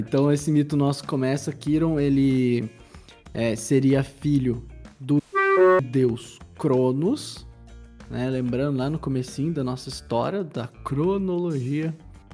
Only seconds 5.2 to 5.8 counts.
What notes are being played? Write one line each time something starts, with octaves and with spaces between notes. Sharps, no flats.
G4
F#3 F#4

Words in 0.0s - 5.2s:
então esse mito nosso começa. Kiron, ele é, seria filho do